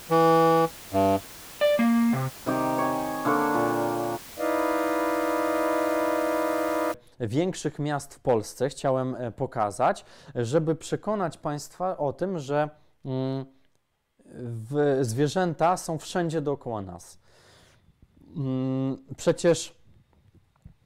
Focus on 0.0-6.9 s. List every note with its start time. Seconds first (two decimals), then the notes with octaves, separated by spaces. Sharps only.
0.10 E3
0.93 G2
1.61 D5
1.79 A#3
2.13 C3
2.46 C3 D#3 G4 D5
2.78 C#5 G#5
3.25 D3 A#3 D4 C#5
3.54 A#2
4.39 D#4 E4 B4 D5 D#5 F5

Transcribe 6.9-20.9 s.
większych miast w Polsce chciałem pokazać, żeby przekonać Państwa o tym, że mm, zwierzęta są wszędzie dookoła nas. Mm, przecież